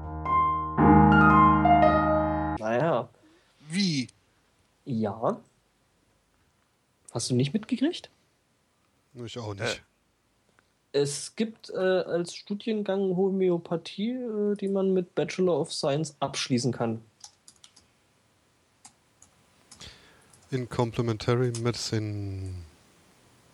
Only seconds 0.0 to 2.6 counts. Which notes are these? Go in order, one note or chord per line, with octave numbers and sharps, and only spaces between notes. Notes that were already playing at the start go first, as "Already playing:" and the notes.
Already playing: D#2
C6
D#2 D#3 G#3 D#4
F6
D#6
C6
F5
D#5